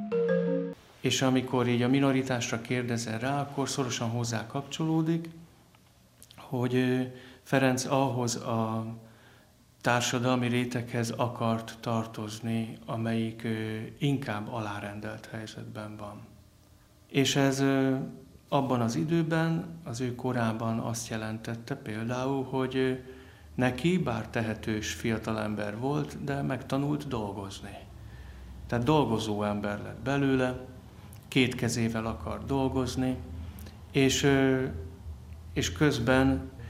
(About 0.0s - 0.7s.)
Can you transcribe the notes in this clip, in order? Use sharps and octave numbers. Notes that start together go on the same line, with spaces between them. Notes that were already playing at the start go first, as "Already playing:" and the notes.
Already playing: G#3
F3 A#4
F3 C5
C#4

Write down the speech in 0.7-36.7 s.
És amikor így a minoritásra kérdezel rá, akkor szorosan hozzá kapcsolódik, hogy Ferenc ahhoz a társadalmi réteghez akart tartozni, amelyik inkább alárendelt helyzetben van. És ez abban az időben, az ő korában azt jelentette például, hogy neki, bár tehetős fiatalember volt, de megtanult dolgozni. Tehát dolgozó ember lett belőle, két kezével akar dolgozni, és, és közben